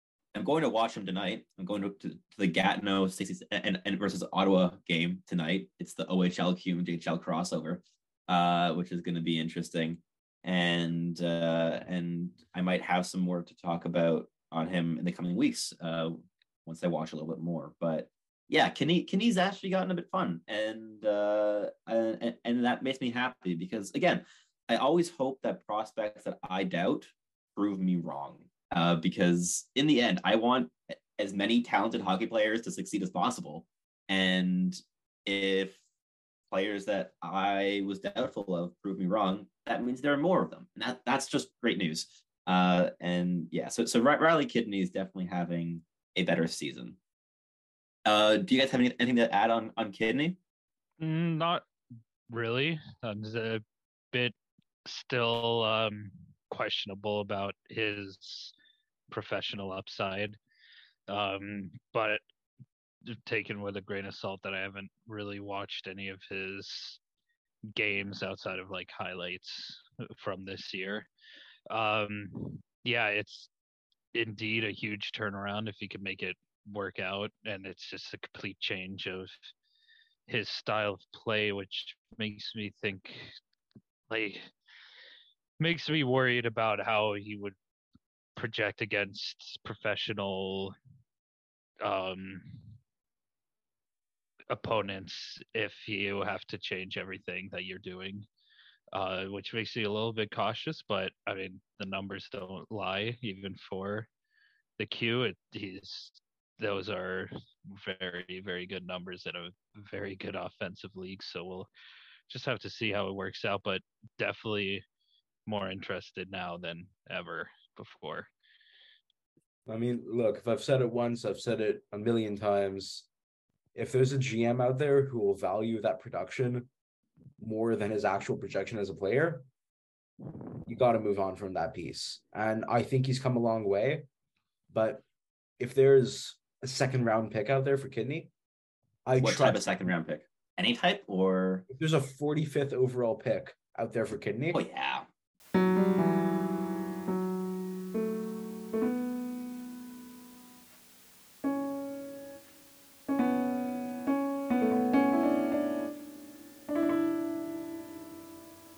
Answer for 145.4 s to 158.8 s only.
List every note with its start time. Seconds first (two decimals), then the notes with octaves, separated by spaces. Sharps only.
145.54 F#3
145.76 G3
145.98 E3
147.08 F#3
147.94 A3
148.73 A3
148.82 B3
151.44 C#4
153.09 C#4
153.19 B3
154.07 C#4
154.50 B3
154.61 A3
154.72 B3
154.93 C#4
155.13 E4
155.23 D4
155.52 D4
156.69 D4
156.75 E4
156.83 D4
156.89 E4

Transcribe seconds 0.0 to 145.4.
I'm going to watch him tonight. I'm going to, to, to the Gatineau 60 and, and versus Ottawa game tonight. It's the OHL QMJHL crossover, uh, which is going to be interesting. And uh, and I might have some more to talk about on him in the coming weeks uh, once I watch a little bit more. But yeah, Kenny Kenny's actually gotten a bit fun, and uh, and and that makes me happy because again, I always hope that prospects that I doubt prove me wrong. Uh, because in the end, I want as many talented hockey players to succeed as possible, and if players that I was doubtful of prove me wrong, that means there are more of them, and that that's just great news. Uh, and yeah, so so Riley Kidney is definitely having a better season. Uh, do you guys have any, anything to add on on Kidney? Mm, Not really. I'm a bit still um, questionable about his professional upside, um, but taken with a grain of salt that I haven't really watched any of his games outside of like highlights from this year. Um, yeah, it's indeed a huge turnaround if he could make it work out, and it's just a complete change of his style of play, which makes me think like makes me worried about how he would project against professional um opponents if you have to change everything that you're doing uh which makes you a little bit cautious but i mean the numbers don't lie even for the q he's those are very very good numbers in a very good offensive league so we'll just have to see how it works out but definitely more interested now than ever before I mean, look, if I've said it once, I've said it a million times. If there's a GM out there who will value that production more than his actual projection as a player, you got to move on from that piece. And I think he's come a long way. But if there's a second round pick out there for Kidney, I What trust type of second round pick? any type or If there's a 45th overall pick out there for Kidney, oh yeah.